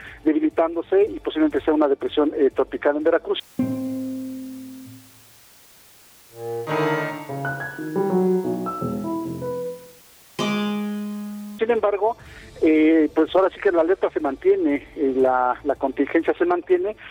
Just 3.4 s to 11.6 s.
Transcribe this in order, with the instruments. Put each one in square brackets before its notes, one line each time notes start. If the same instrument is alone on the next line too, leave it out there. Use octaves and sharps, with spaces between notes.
[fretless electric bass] A2 C4
[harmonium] A#2
[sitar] A2 D3 D#3 [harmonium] D#4 E4 A#4
[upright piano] C#3
F#6
G#6
D#3
G3
F#3
B1
E6
E1
E4
F1
B4
[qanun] G#3 D6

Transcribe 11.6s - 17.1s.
Sin embargo, eh, pues ahora sí que la alerta se mantiene, eh, la, la, contingencia se mantiene,